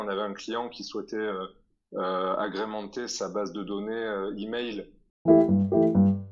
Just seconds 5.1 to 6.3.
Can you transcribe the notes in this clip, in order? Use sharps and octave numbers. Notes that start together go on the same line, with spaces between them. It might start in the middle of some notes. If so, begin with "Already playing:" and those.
E3 A3 E4 G4
G2
E3 A3 E4 G4
G2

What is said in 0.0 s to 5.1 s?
On avait un client qui souhaitait euh, agrémenter sa base de données email